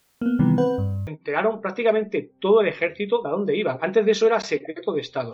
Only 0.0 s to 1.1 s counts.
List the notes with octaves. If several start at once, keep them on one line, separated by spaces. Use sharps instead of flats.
A#3 B3
C3 D#3 E3 G3 B3
C4 B4 F#5
G2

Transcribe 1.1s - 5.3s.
enteraron prácticamente todo el ejército de a dónde iban. Antes de eso era secreto de Estado.